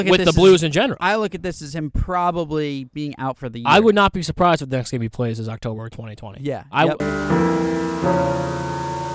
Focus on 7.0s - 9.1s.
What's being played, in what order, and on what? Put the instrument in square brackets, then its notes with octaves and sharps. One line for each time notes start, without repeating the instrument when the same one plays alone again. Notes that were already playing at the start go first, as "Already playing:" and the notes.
Already playing: [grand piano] D2 D3 G3 D4
F2 E3 A#3 E4
E2 C#3 F3 C#4